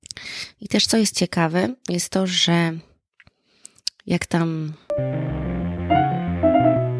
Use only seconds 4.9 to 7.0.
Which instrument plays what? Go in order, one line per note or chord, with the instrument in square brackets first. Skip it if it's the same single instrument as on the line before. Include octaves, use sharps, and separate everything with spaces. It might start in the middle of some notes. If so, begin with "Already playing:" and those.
Already playing: [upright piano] D5
[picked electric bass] C3
D#3
C2
F3
F2
F2
[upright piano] F5
[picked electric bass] C#3 [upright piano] F#5
[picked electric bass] F3
F2
[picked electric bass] C4 [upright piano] E5
[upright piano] F5
[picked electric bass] B2 [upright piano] E5
[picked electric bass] B2